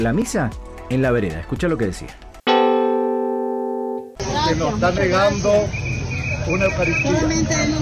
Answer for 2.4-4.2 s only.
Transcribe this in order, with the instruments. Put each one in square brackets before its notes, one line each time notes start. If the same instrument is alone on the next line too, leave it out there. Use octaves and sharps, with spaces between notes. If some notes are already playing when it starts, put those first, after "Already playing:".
[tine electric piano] B3 G4 A4 C5 G5 A5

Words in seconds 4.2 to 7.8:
Se nos está negando una Eucaristía.